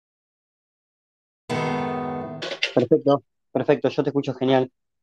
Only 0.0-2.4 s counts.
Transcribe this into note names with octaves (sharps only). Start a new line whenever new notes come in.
F#2 A2 D#3 G#3 A3 B3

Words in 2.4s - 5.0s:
Perfecto, perfecto, yo te escucho genial.